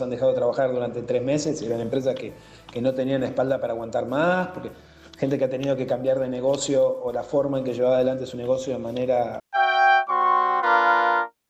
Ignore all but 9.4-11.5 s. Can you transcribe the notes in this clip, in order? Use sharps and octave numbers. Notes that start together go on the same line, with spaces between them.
F#4 E5 G5
G3 C4 F#4 C6 C#6
A#3 D4 F4 A#4 B4